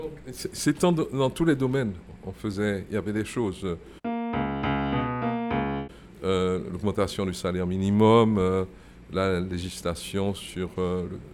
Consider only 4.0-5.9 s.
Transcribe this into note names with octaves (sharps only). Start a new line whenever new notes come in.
A#3
C#2
C#2
B2
A#3
C#2